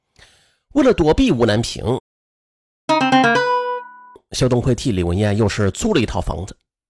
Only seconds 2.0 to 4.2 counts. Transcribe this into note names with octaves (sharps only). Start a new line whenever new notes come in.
D#4
C4
C4
A#3
B4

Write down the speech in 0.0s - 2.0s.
为了躲避吴南平，